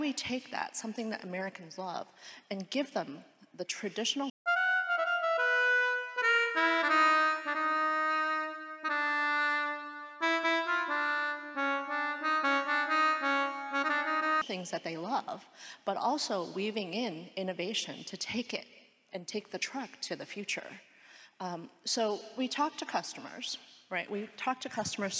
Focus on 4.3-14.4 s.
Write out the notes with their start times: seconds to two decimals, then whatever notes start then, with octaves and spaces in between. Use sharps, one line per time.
4.47 F5
4.56 F#5
4.89 F5
4.98 E5
5.06 F5
5.22 E5
5.39 B4
6.17 B4
6.22 A#4
6.56 E4
6.83 D4
6.89 D#4
7.47 D4
7.55 D#4
8.84 D#4
8.89 D4
10.21 E4
10.44 E4
10.67 F4
10.89 D4
11.56 C#4
11.89 D4
12.23 D#4
12.44 C#4
12.67 D4
12.89 D#4
13.23 C#4
13.73 C#4
13.84 D#4
13.89 D4
14.06 D#4
14.22 D#4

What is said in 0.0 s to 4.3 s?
we take that, something that Americans love, and give them the traditional